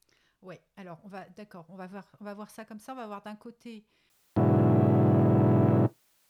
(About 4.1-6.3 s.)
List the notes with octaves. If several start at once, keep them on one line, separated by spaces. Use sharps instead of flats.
G#2 B2 D3 F#3 E4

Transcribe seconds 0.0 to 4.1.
Oui, alors on va d'accord, on va voir, on va voir ça comme ça. On va voir d'un côté